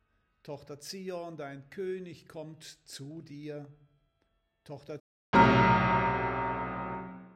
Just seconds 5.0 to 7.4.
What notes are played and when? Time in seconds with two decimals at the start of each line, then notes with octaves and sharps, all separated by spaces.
5.33 B1 A2 C3 F#3 A#5 F6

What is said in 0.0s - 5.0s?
Tochter Zion, dein König kommt zu dir. Tochter